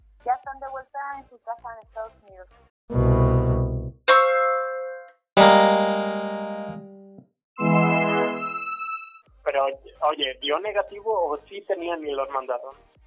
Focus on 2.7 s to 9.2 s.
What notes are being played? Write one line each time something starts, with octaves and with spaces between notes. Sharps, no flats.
C2 B2
C5 F5 C#6 E6
G3 G#3 A#3 D#5 A#5
E3 G#3 B3 C6 E6 E7
E6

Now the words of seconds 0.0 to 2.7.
ya están de vuelta en su casa en Estados Unidos.